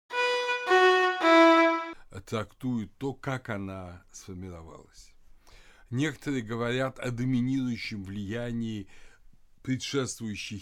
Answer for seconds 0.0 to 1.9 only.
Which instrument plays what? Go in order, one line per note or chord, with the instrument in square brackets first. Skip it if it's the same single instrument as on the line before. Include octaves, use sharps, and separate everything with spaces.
[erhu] B4
F#4
E4